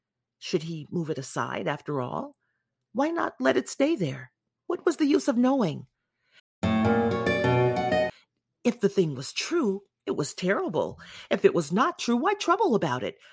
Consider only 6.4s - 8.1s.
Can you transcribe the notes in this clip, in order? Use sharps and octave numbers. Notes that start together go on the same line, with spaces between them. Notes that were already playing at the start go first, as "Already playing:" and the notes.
A2
A#2
C#5
D5
B2
F#5
D#5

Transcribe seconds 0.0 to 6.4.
Should he move it aside after all? Why not let it stay there? What was the use of knowing?